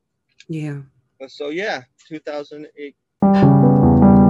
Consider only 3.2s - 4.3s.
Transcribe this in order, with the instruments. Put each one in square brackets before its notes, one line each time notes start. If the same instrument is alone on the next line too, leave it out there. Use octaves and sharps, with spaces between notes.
[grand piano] G3
C#3
B3
E2
G3